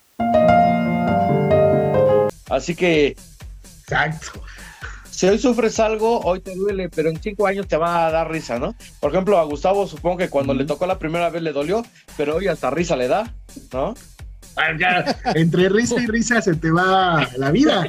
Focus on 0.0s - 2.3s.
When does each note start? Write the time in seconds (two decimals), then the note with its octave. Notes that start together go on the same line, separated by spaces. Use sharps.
0.19 A#2 F5
0.34 D#5
0.41 F3
0.48 F5
0.63 A#2
0.85 F3
1.06 G2 F5
1.29 D3 G3
1.51 G2 D#5
1.73 D3 G3
1.94 G#2 C5
2.09 G#4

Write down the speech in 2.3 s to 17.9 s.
Así que... Exacto. Si hoy sufres algo, hoy te duele, pero en cinco años te va a dar risa, ¿no? Por ejemplo, a Gustavo supongo que cuando le tocó la primera vez le dolió, pero hoy hasta risa le da, ¿no? Ah, ya, entre risa y risa se te va la vida.